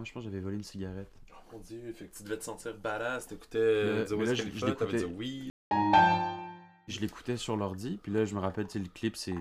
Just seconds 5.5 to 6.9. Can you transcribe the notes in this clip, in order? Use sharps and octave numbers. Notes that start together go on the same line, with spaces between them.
G#2 G#5 A#5
F3 G5 A5